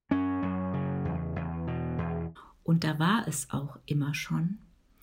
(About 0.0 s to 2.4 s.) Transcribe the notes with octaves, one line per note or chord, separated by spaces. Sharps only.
F#2 C#4
F#2
C#3
E2
E2
B2
E2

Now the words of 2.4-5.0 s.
und da war es auch immer schon.